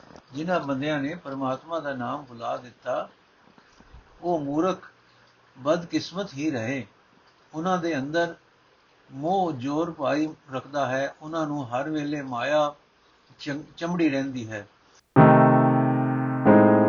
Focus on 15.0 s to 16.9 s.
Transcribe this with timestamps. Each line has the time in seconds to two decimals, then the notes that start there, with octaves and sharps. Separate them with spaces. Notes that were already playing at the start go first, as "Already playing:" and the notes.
15.16 C3 D#3 A3 D#4
16.46 A2 G#3 C4 D#4